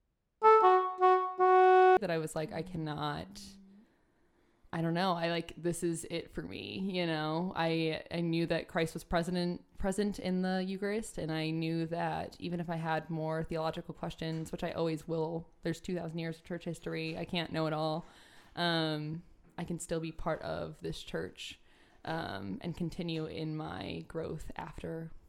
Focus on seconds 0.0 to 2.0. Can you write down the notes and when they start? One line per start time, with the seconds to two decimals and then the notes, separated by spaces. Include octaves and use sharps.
0.44 A4
0.63 F#4
1.01 F#4
1.40 F#4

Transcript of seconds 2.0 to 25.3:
that I was like, I cannot I don't know. I like this is it for me. You know, I I knew that Christ was present present in the Eucharist, and I knew that even if I had more theological questions, which I always will, there's two thousand years of church history. I can't know it all. Um, I can still be part of this church um, and continue in my growth after